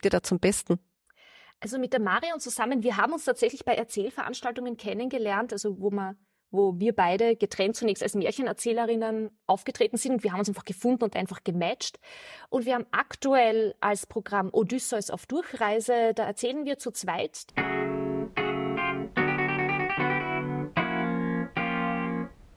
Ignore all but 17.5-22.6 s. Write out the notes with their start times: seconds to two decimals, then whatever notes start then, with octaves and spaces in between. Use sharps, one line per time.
17.57 C#3 F#3 A3 F#4 G#4
18.37 C#3 F#3 A3 F#4 G#4
18.77 F4 G4
19.17 D3 F#3 B3 F#4
19.28 G4
19.38 F#4
19.48 G4
19.59 F#4
19.69 G4
19.79 F#4
19.90 G4
19.97 D3 F#3 B3 F#4
20.10 G4
20.20 E4 F#4
20.77 F3 A#3 C#4 E4 F#4
21.57 F3 A#3 C#4 F4 G4